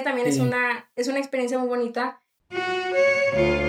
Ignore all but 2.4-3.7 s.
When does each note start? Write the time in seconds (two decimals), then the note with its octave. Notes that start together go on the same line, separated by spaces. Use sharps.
2.53 F#4
2.94 C#5
3.34 D2 F4